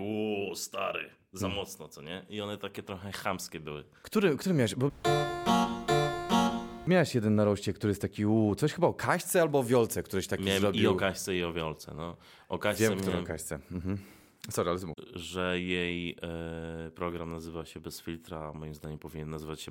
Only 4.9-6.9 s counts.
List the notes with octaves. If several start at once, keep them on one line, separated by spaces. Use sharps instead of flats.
D3 F4
F#3 A#3 C#4
D3 F4
F#3 A#3 C#4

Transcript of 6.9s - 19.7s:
miałeś jeden na roście, który jest taki łu, coś chyba o kaśce albo o wiolce, któryś taki miałem zrobił. i o kaśce i o wiolce, no. O kaśce Wiem, miałem... o kaśce. Mhm. Sorry, ale Że jej e, program nazywa się Bez Filtra, a moim zdaniem powinien nazywać się